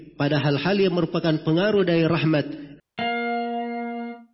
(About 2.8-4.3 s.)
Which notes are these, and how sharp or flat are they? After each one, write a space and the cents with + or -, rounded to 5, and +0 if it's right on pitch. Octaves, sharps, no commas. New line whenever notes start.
A#3 +25 F5 +20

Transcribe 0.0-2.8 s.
pada hal-hal yang merupakan pengaruh dari rahmat.